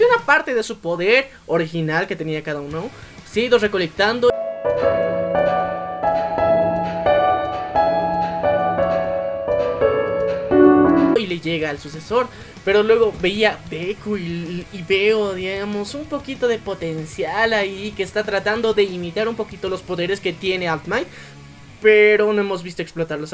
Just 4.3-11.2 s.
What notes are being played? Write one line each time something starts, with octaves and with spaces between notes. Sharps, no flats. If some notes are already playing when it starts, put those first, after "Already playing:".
Already playing: C#5 E5
B4 D5
C#5 E5
D5 F#5
E5 G#5
E5 G#5
D5 F#5
E5 G#5
D5 F#5
C#5 E5
B4 D5
A4 C#5
D4 F#4
C#4 E4